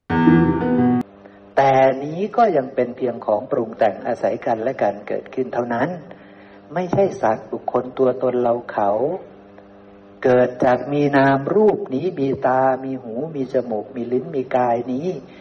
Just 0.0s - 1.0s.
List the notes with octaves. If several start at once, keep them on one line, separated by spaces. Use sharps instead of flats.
E2
E3
C3
B3
B2